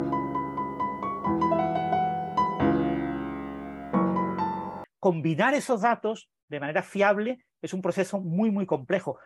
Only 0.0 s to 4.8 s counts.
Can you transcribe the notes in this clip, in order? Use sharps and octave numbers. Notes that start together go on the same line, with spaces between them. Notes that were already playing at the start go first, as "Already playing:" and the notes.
Already playing: C#2 C#3 E3
B5
B5
B5
B5
C#6
E1 E2 E3 B5
B5
E5
F#5
F#5
F#5
B5
C#2 C#3 E3
F#1 F#2 E3 C#6
B5
A5